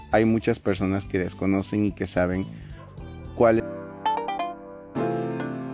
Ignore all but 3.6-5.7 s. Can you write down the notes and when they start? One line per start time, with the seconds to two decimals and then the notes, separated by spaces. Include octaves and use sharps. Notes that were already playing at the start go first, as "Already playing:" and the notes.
Already playing: G2 E3 G3 B3 D4
4.06 A4
4.17 A#4
4.28 G4
4.39 F4
4.95 C3 E3 A3 C4 F4
5.40 D4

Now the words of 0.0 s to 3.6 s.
hay muchas personas que desconocen y que saben cuál